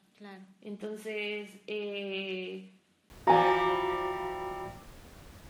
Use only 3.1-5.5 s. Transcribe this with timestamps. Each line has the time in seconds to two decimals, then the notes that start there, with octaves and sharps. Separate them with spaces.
3.27 E3 F3 G3 F#4 F5 G#5 A#5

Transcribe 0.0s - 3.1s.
Claro. Entonces, eh,